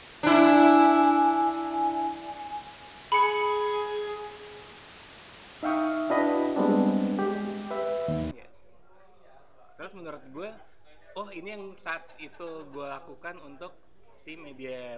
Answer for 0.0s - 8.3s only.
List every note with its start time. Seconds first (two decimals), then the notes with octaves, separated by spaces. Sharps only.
0.23 D4 E4 G#5
3.12 G#4 B5 C#7
5.63 D#4 E5 F5 G5 C#6 D#6
6.10 D4 E4 F#4 B4 D#5 B5
6.56 G3 G#3 B3 C4 D4
7.19 G#3 G4
7.71 B4 E5
8.08 D#2